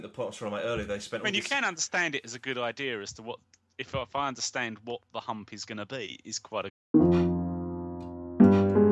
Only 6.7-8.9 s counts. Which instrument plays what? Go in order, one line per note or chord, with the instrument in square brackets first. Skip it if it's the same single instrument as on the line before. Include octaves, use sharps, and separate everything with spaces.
[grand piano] D#3
F2 F3
G2 G3
G#3